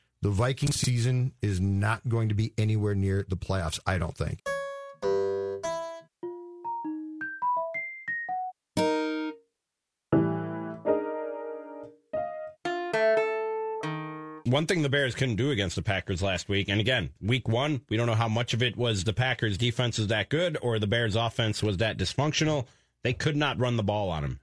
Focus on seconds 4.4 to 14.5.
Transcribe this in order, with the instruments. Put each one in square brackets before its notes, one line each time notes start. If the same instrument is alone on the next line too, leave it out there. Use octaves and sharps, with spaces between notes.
[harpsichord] C#5
G2
E4
[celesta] F4
A#5
D#4
G6
B5
E5
C7
A#6
F#5
[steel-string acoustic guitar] D#4 A#4
[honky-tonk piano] A2 E3 G3
D4 D#4 G#4 A#4 D#5
D#5 F5
[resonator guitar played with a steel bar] F4
A3
A4
D#3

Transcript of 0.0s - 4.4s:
the Viking season is not going to be anywhere near the playoffs. I don't think.